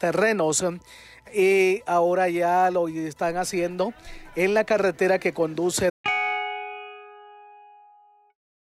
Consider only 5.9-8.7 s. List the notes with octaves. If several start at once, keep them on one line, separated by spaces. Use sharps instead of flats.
G#4 F#5